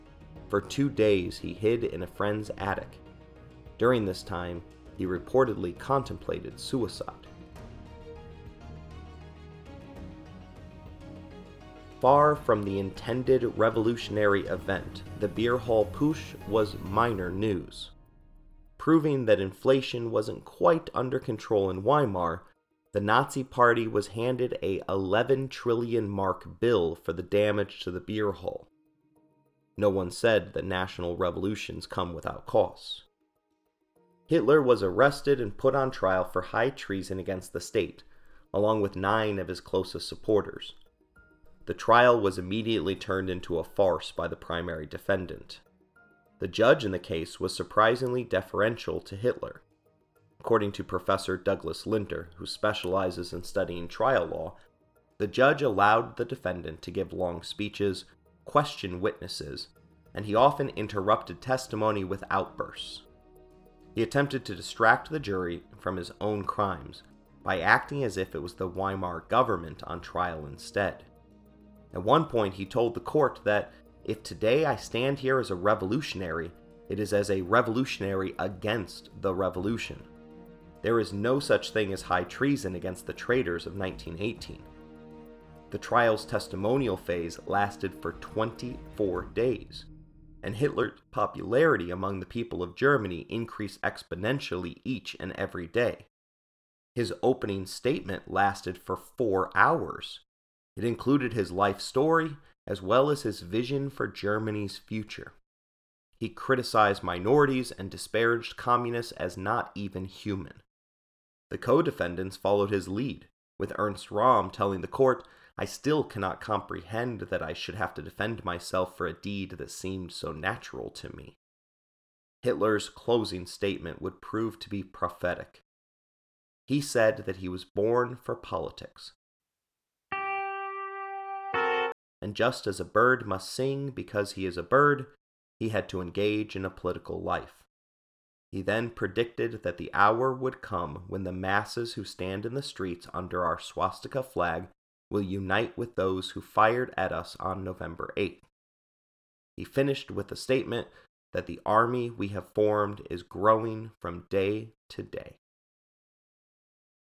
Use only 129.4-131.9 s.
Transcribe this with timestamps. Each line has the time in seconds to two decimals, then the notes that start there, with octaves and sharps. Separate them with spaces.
130.12 G4
131.54 C4 F#4 A4 A#4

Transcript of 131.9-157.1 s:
and just as a bird must sing because he is a bird, he had to engage in a political life. He then predicted that the hour would come when the masses who stand in the streets under our swastika flag will unite with those who fired at us on November 8th. He finished with the statement that the army we have formed is growing from day to day.